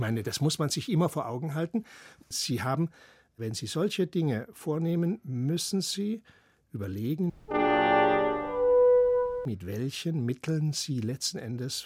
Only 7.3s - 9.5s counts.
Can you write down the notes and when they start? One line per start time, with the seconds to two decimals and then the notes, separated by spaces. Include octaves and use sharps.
7.50 A#2 F#3 D4 G4 G#4
8.44 B4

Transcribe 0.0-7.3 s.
meine, das muss man sich immer vor Augen halten. Sie haben, wenn Sie solche Dinge vornehmen, müssen Sie überlegen,